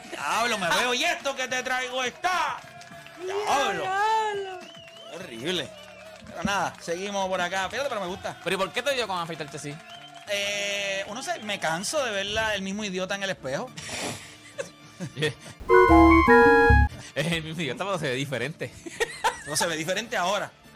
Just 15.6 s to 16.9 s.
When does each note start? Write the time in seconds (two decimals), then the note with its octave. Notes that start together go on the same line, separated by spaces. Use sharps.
15.70 F#4 A#4 B5 C6 F#6
15.89 D1 E4 B4 F5 G#5
16.10 C#6 C#7
16.28 B3 A#4 G#5 B5 A#6
16.45 C#4 D4
16.69 C#2 G#2 B3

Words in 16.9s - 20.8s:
el mismo idiota, pero se ve diferente. No se ve diferente ahora.